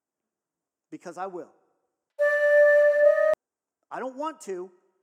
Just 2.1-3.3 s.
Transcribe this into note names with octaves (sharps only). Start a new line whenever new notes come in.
D5
D#5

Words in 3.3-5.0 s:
I don't want to,